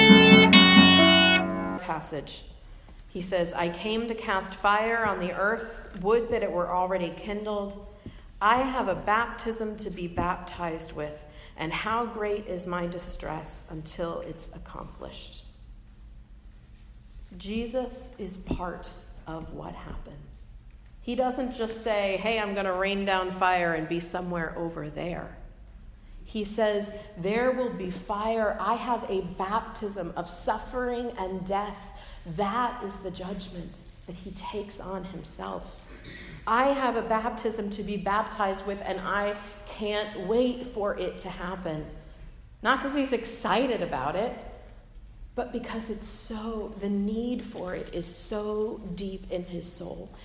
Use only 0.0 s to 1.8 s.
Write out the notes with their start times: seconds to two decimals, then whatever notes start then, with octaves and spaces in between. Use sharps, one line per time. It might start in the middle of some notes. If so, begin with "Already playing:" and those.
Already playing: C#2 A4
0.09 F#2
0.31 F#2
0.53 F#2 F#4
0.76 F#2
0.99 E4